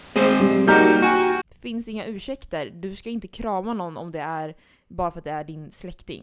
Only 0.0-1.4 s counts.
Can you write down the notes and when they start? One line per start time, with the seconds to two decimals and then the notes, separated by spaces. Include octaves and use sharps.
0.16 G#3 C4 G#4 C5
0.40 G3
0.68 G3 A#3 D#4 F#4 G4 A#5 F6 G6
1.02 F#4 G5 G#5 C#6